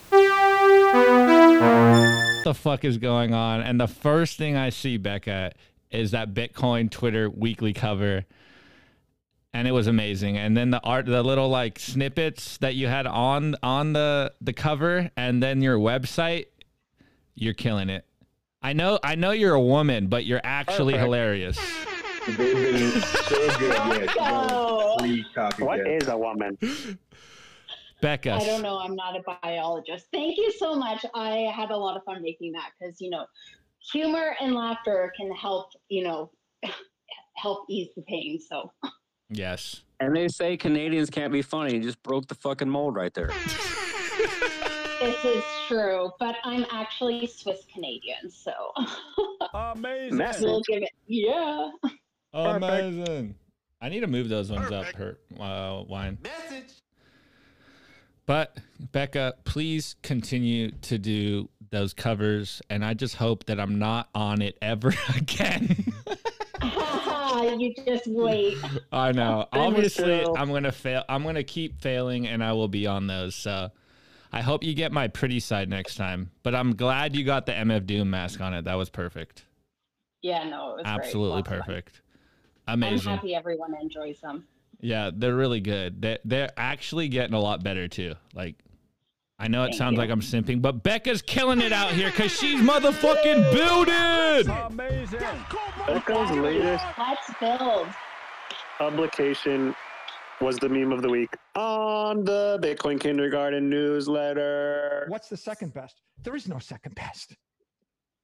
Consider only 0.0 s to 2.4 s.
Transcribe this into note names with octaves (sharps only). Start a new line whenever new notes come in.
G4
B3
E4
A#2
A6